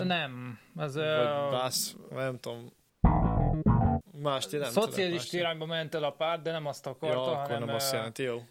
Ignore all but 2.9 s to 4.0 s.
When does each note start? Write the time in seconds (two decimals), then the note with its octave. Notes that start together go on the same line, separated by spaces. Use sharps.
3.04 D#1 A#1 G#2 D#3
3.22 A1 A2 D3 E3
3.36 E1 D3
3.53 D#3
3.66 F#1 A#2 E3 G#3
3.82 E2 C#3 A#3